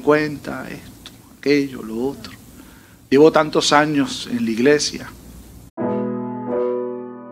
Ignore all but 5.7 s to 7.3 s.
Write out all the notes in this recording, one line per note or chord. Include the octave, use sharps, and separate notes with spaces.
B2 G#3 B3 E4
B3 F#4 B4 D5